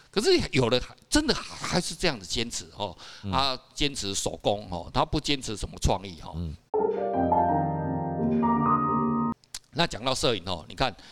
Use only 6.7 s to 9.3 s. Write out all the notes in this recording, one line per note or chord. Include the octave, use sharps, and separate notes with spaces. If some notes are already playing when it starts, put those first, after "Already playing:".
A4
G3 A#4
D5 F5
F2 D#5 G5
F5 A5
D#3 G5 A#5
F2
D#2
A#5 D6
D3 D6
C6 D#6
D#2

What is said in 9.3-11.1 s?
那讲到摄影哦，你看